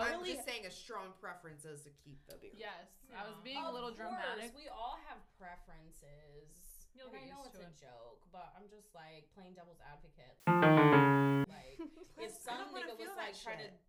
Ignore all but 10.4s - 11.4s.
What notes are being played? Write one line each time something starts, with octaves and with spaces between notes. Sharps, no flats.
F3
D#3
D3
C#3